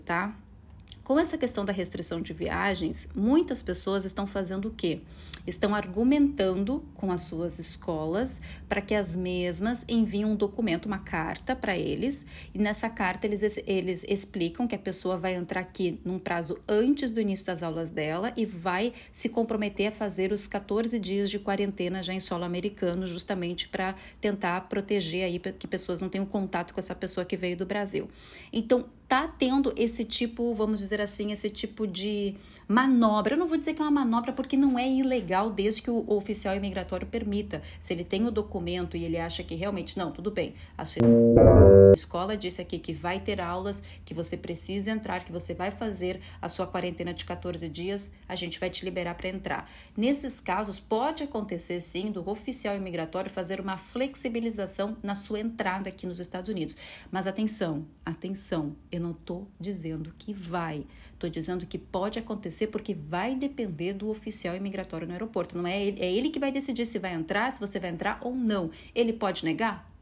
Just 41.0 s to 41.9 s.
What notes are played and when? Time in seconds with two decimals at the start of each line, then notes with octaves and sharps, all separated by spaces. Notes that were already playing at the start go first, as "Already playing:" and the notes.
Already playing: A#2
41.36 A2
41.46 F2
41.55 G2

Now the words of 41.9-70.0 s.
escola disse aqui que vai ter aulas, que você precisa entrar, que você vai fazer a sua quarentena de 14 dias, a gente vai te liberar para entrar. Nesses casos, pode acontecer sim do oficial imigratório fazer uma flexibilização na sua entrada aqui nos Estados Unidos. Mas atenção, atenção, eu não estou dizendo que vai. Estou dizendo que pode acontecer porque vai depender do oficial imigratório no aeroporto. Não é ele, é ele que vai decidir se vai entrar, se você vai entrar ou não. Ele pode negar?